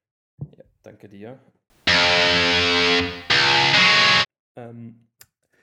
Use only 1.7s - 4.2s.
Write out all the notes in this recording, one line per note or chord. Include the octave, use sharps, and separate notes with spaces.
F2
C#2
F#3 G#3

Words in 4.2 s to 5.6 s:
Ähm,